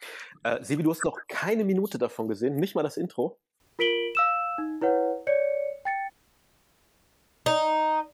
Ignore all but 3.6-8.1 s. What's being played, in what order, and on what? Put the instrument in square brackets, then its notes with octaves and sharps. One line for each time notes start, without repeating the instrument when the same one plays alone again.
[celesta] F4 A#4 B6 D7 F#7 G7
F5 E6 E7
D#4
E4 B4 C#5 F#5
C#5 D5 C#7
G5 A6 C#7
[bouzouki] D#4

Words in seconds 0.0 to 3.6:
Äh, Sebi, du hast noch keine Minute davon gesehen, nicht mal das Intro.